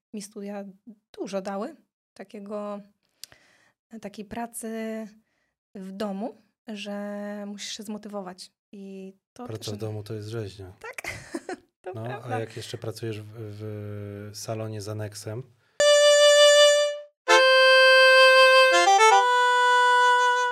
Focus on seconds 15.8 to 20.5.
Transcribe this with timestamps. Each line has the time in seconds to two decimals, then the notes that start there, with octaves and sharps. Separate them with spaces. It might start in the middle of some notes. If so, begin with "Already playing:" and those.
Already playing: D5
17.29 F4 A4 C5
18.73 F4
18.86 G4
18.99 A4
19.11 G4 B4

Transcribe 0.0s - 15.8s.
mi studia dużo dały takiego, takiej pracy w domu, że musisz się zmotywować. I to Praca też, w domu to jest rzeźnia. Tak, to No, prawda. a jak jeszcze pracujesz w, w salonie z aneksem